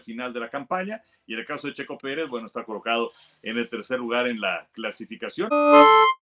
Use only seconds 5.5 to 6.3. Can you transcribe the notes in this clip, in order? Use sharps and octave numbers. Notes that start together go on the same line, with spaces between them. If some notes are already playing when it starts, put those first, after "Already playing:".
Already playing: D4 D#6
A4 C6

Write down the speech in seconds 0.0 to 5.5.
final de la campaña. Y en el caso de Checo Pérez, bueno, está colocado en el tercer lugar en la clasificación.